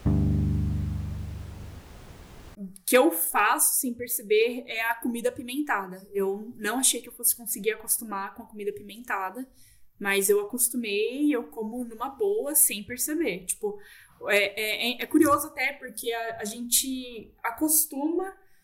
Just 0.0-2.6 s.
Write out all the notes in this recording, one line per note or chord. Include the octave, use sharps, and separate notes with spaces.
D2 G2